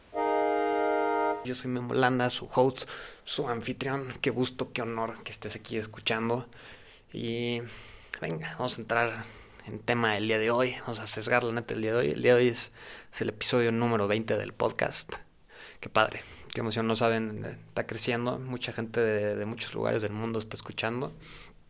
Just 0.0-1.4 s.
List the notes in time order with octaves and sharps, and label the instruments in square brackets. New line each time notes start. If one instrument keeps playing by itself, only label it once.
[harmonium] D#4 G#4 A#4 D#5 F5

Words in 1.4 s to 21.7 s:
Yo soy Memo Landa, su host, su anfitrión. Qué gusto, qué honor que estés aquí escuchando. Y venga, vamos a entrar en tema del día de hoy. Vamos a sesgar la neta el día de hoy. El día de hoy es, el episodio número 20 del podcast. Qué padre, qué emoción, no saben, está creciendo. Mucha gente de, de muchos lugares del mundo está escuchando.